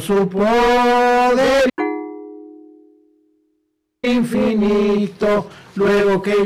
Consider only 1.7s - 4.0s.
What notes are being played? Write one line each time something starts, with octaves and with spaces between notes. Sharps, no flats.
D#4 F4 G#4 F#5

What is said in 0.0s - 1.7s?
su poder